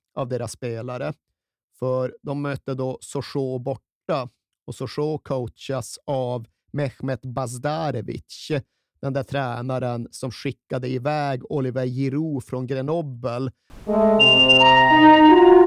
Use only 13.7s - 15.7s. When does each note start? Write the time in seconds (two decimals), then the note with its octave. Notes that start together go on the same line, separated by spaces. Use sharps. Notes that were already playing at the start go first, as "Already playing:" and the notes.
13.87 G#3 A3
14.20 C3 F7
14.60 A#5
14.91 D#4
15.29 F4 F#4